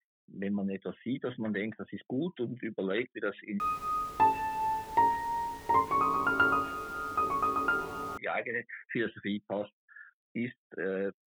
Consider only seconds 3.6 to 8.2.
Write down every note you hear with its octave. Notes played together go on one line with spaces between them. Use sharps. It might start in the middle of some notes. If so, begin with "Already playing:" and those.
Already playing: D#6
A5
A#5
A#5
C6
C#6
D#6
D#6
F6
F6
D#6
D#6
C#6
D#6
D#6
F6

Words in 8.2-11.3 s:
die eigene Philosophie passt, ist, äh,